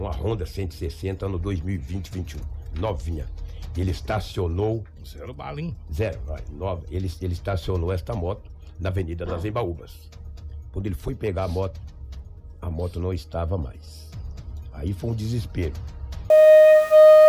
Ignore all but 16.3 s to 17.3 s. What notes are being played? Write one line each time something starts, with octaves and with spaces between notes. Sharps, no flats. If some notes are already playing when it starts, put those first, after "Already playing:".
Already playing: D#5
D#5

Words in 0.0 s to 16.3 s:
uma Honda 160 ano 2020-21, novinha. Ele estacionou zero bala, hein? Zero, vai, nova. Ele, ele estacionou esta moto na Avenida das Embaúbas. Quando ele foi pegar a moto, a moto não estava mais. Aí foi um desespero.